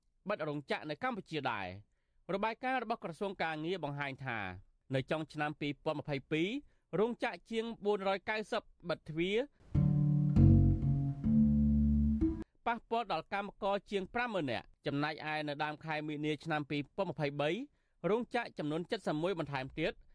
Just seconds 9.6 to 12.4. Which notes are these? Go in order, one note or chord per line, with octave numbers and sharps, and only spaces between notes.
D3 F#3
F#1
C#3
D2
E4